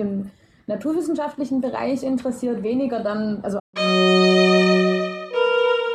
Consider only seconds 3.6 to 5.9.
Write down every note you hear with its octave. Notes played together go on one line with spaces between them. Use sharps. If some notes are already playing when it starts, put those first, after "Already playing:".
F#3 D#5
A#4 B4